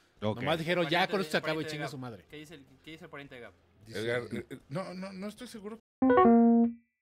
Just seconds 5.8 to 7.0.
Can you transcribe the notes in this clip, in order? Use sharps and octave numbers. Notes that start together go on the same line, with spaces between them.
C4
B4
F#4
A#3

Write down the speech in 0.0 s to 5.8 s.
Nomás dijeron, ya con esto se acaba y chinga su madre. ¿Qué dice el, qué dice el pariente de Gab? Dice- Edgar, eh, no, no, no estoy seguro